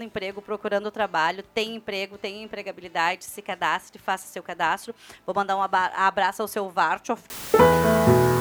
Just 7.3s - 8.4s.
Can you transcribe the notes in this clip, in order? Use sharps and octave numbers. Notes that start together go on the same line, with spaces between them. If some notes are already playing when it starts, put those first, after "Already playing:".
A4
E2 B4
A3
B2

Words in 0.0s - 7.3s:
emprego, procurando trabalho, tem emprego, tem empregabilidade, se cadastre, faça seu cadastro. Vou mandar um abraço ao seu Vartov,